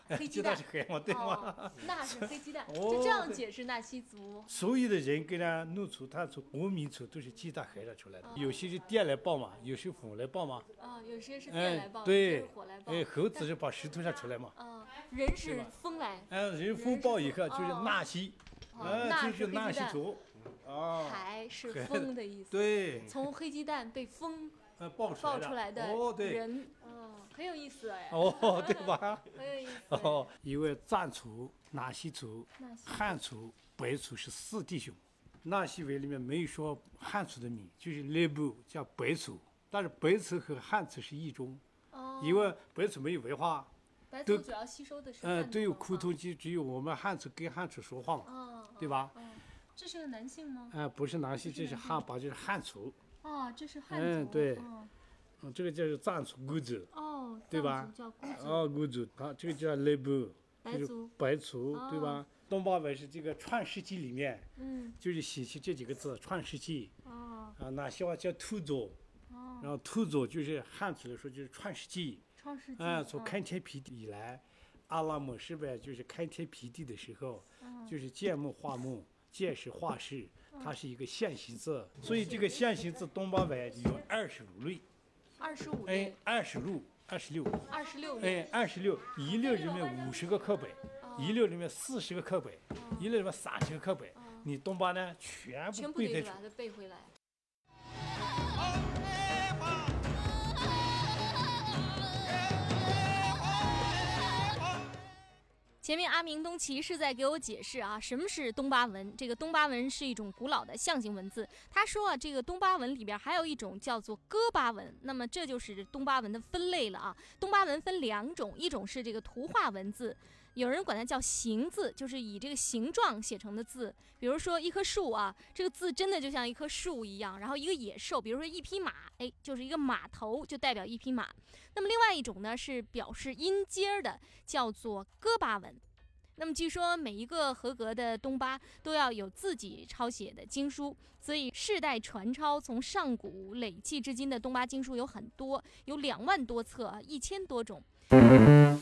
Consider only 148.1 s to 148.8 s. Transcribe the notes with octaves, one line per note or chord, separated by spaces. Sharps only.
C3
A#2
C3
A2
D3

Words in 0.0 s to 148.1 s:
黑 鸡蛋是海嘛？对吗？那是黑鸡蛋。就这样解释纳西族。所有的人跟咱弄出、探出、国民族都是鸡蛋海了出来的。有些是电来爆嘛，有些风来爆嘛。啊，有些是电来爆，对，火来爆。哎，猴子是把石头上出来嘛。啊。人是风来，嗯，人风暴以后就是纳西，嗯，就是纳西族，啊，海是风的意思，对，从黑鸡蛋被风爆出来的，哦，对，人，哦，很有意思哎，哦，对吧？很有意思，哦，因为藏族、纳西族、汉族、白族是四弟兄，纳西文里面没有说汉族的名，就是内部叫白族，但是白族和汉族是一种，哦，因为白族没有文化。白族主要吸收的是嗯，都有沟通机，只有我们汉族跟汉族说话嘛，对吧？这是个男性吗？啊，不是男性，这是汉把就是汉族。哦，这是汉族。嗯，对。嗯，这个就是藏族姑族。哦，对吧？叫姑族。哦，姑族，啊，这个叫内部，白族。白族，对吧？东巴文是这个《创世纪》里面，嗯，就是写起这几个字，《创世纪》。哦。啊，哪些话叫土族？哦。然后土族就是汉族来说就是《创世纪》。啊，从开天辟地以来，阿拉姆是呗，就是开天辟地的时候，就是建木化木，建是画室，它是一个象形字，所以这个象形字东巴文有二十五类。二十五哎，二十六，二十六。二十六哎，二十六，一六里面五十个课本，一六里面四十个课本，一六里面三十个课本，你东巴呢全部背得出。全部背回来。前面阿明东奇是在给我解释啊，什么是东巴文？这个东巴文是一种古老的象形文字。他说啊，这个东巴文里边还有一种叫做哥巴文，那么这就是东巴文的分类了啊。东巴文分两种，一种是这个图画文字，有人管它叫形字，就是以这个形状写成的字。比如说一棵树啊，这个字真的就像一棵树一样。然后一个野兽，比如说一匹马，哎，就是一个马头，就代表一匹马。那么另外一种呢，是表示音阶的，叫做戈巴文。那么据说每一个合格的东巴都要有自己抄写的经书，所以世代传抄，从上古累计至今的东巴经书有很多，有两万多册，一千多种。